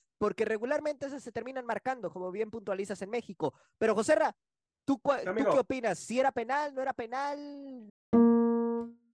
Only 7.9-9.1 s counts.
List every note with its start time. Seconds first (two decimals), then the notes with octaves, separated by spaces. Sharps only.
8.13 A#3